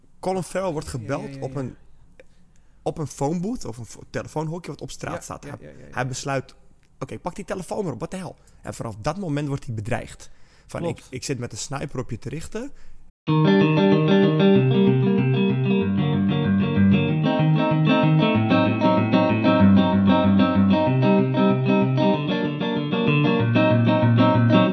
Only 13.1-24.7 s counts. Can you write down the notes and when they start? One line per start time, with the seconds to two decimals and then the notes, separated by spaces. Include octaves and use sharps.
13.29 D#3
13.45 G3 D4
13.61 D#3
13.77 G3 D4
13.92 D#3
14.08 G3 D4
14.23 D#3
14.40 G3 D4
14.55 C3
14.71 G3 A#3
14.87 C3
15.03 G3 A#3
15.18 C3
15.34 G3 A#3
15.50 C3
15.66 G3 A#3
15.81 G2
15.98 D3 F#3 A#3
16.13 G2
16.29 D3 F#3 A#3
16.44 G2
16.60 D3 F#3 A#3
16.76 G2
16.92 D3 F#3 A#3
17.09 D#3
17.24 A3 C4 D#4
17.39 D#3
17.56 A3 C4 D#4
17.71 D#3
17.87 A3 C4 D#4
18.03 D#3
18.19 A3 C4 D#4
18.35 A2
18.50 F#3 C4 D#4
18.66 A2
18.81 F#3 C4 D#4
18.97 A2
19.13 F#3 C4 D#4
19.29 A2
19.44 F#3 C4 D#4
19.60 G2
19.77 F#3 C4 D#4
19.93 G2
20.07 F#3 C4 D#4
20.24 G2
20.39 F#3 C4 D#4
20.55 G2
20.70 F#3 C4 D#4
20.87 C3
21.02 G3 C4 D#4
21.18 C3
21.34 G3 C4 D#4
21.50 C3
21.66 G3 C4 D#4
21.81 C3
21.97 G3 C4 D#4
22.14 D3
22.28 F#3 A#3 D4
22.44 D3
22.60 F#3 A#3 D4
22.77 D3
22.92 F#3 A#3 D4
23.08 D3
23.24 F#3 A#3 D4
23.40 A#2
23.55 F#3 C4 D#4
23.71 A#2
23.87 F#3 C4 D#4
24.02 A#2
24.18 F#3 C4 D#4
24.35 A#2
24.50 F#3 C4 D#4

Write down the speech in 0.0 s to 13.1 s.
Colin Farrell wordt gebeld ja, ja, op een. Op een phone booth of een fo- telefoonhokje wat op straat staat. hij besluit, oké, pak die telefoon erop, wat de hel. En vanaf dat moment wordt hij bedreigd. Van, ik, Klopt. ik zit met een sniper op je te richten.